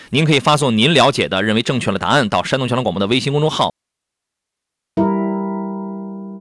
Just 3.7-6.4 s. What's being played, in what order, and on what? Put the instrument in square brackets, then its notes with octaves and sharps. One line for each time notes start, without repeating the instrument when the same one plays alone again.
[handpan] G3 E4 A#4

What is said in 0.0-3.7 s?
您可以发送您了解的、认为正确的答案到山东交通广播的微信公众号。